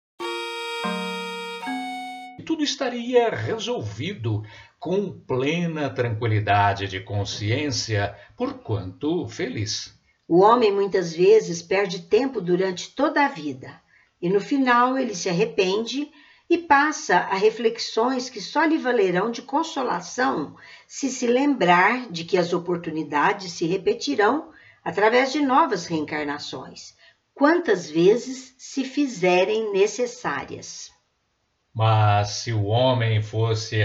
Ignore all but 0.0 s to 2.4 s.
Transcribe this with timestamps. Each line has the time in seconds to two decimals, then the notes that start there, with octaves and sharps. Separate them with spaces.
0.20 F4 A#4 D#6
0.84 F#3 A3 C6
1.62 C4 F#5 A#5